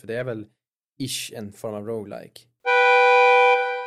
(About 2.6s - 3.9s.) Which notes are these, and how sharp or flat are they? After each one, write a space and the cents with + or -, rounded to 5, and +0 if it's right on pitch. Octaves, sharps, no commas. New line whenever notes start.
B4 +0 G5 +0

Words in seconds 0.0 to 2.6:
För det är väl ish en form av roguelike.